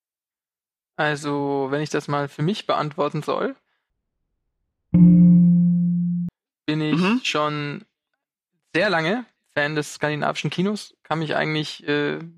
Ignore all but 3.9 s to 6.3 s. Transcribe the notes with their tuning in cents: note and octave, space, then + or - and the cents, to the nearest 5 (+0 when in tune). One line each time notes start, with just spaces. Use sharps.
F3 +0 D4 +25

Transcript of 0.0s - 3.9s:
Also, wenn ich das mal für mich beantworten soll,